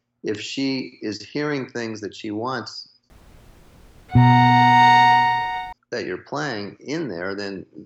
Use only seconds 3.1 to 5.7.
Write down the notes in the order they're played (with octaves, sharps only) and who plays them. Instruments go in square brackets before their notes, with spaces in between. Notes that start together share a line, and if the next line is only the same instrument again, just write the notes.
[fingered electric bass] B2 [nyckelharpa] F#5 A#5